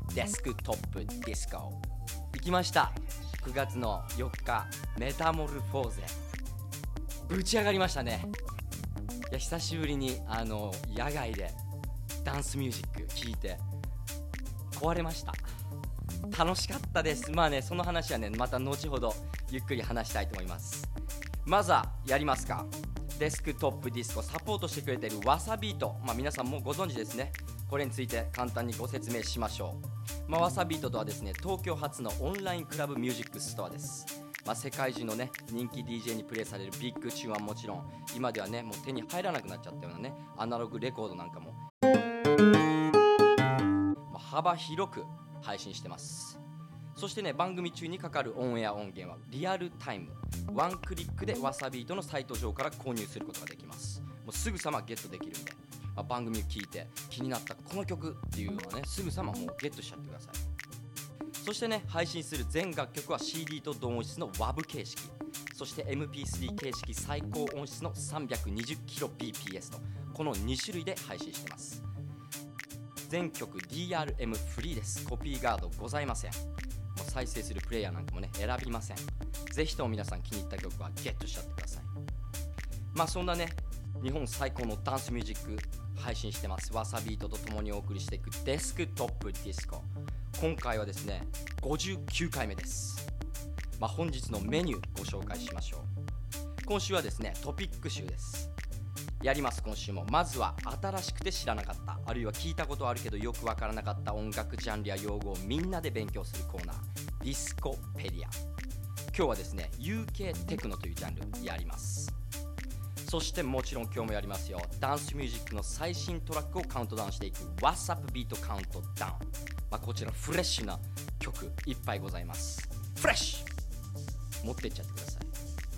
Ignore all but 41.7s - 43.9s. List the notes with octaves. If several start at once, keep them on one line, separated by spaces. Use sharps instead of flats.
C4
A#3
D3
G#3
D#3
G#4
G#4
C3
G2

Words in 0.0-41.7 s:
デスクトップディスコ行きました。9月の4日メタモルフォーゼ ぶち上がりましたね。や久しぶりにあの野外でダンスミュージック聴いて壊れました。楽しかったです。まあねその話はねまた後ほどゆっくり話したいと思います。まずはやりますか。デスクトップディスコサポートしてくれているわさビートまあ皆さんもご存知ですね。これについて簡単にご説明しましょう。まあ、わさビートとはですね東京初のオンラインクラブミュージックストアです。まあ、世界中のね人気 DJ にプレイされるビッグチューンはもちろん今ではねもう手に入らなくなっちゃったようなねアナログレコードなんかも、